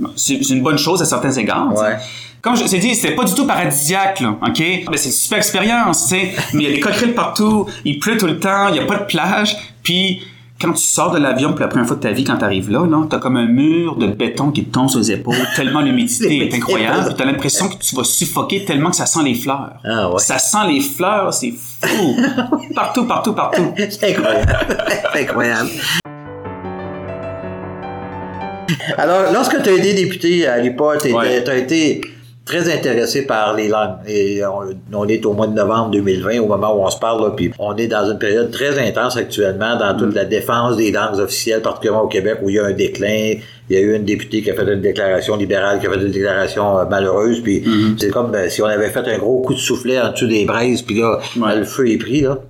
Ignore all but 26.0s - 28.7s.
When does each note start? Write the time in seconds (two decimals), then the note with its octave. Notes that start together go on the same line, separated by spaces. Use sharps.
26.05 D3 D5
26.25 G1 B4
26.45 F#2 A4
26.64 F#3 G5
26.79 D5
26.85 D3
26.94 D5
27.03 G1 E5
27.23 F#2 E5
27.43 F#3
27.63 D3
27.83 G1 G5
28.02 F#2
28.12 A5
28.21 F#3
28.34 A5
28.41 G3 G5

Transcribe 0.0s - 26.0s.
C'est une bonne chose à certains égards. Ouais. Comme je t'ai dit, c'était pas du tout paradisiaque, là, OK? Mais c'est une super expérience, tu sais. Mais il y a des coquerelles partout, il pleut tout le temps, il n'y a pas de plage. Puis, quand tu sors de l'avion pour la première fois de ta vie, quand tu arrives là, là t'as comme un mur de béton qui te tombe sur les épaules, tellement l'humidité est incroyable. T'as l'impression que tu vas suffoquer tellement que ça sent les fleurs. Ah ouais. Ça sent les fleurs, c'est fou. partout, partout, partout. C'est incroyable. Incroyable.